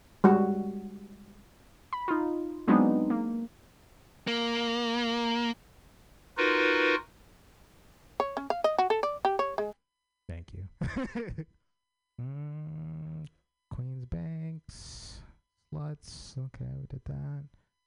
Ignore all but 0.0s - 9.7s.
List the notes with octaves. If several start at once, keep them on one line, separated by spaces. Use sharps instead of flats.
G3 G#3 F#4
B5
D#4 F4
F#3 G#3 B3 C4 D4 D#4
A#3
A#3
D#4 F4 F#4 A#4 B4
C#5
C#4
F5
D#5
F#4
A4
D5
G4
C#5
G#3